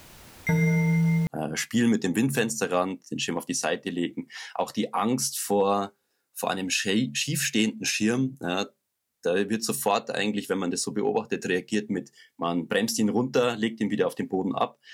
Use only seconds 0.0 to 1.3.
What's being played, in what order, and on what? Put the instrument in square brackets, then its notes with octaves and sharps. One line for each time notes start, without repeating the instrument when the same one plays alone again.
[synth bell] E3 C7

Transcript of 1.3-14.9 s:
äh, Spiel mit dem Windfensterrand, den Schirm auf die Seite legen, auch die Angst vor, vor einem schiefstehenden Schirm. Ja, da wird sofort eigentlich, wenn man das so beobachtet, reagiert mit, man bremst ihn runter, legt ihn wieder auf den Boden ab,